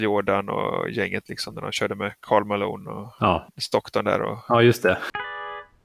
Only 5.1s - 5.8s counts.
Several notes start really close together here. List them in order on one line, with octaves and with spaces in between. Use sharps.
G#4 B4 D5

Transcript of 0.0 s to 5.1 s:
Jordan och gänget liksom när de körde med Carl Malone och ja. Stockton där och ja, just det.